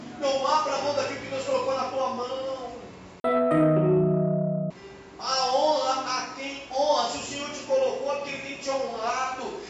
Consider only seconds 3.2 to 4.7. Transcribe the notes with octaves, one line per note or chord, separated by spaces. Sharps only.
B3 E5
D#3 D#5
F#3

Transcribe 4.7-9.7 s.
A honra a quem honra. Se o Senhor te colocou, é porque Ele tem te honrado.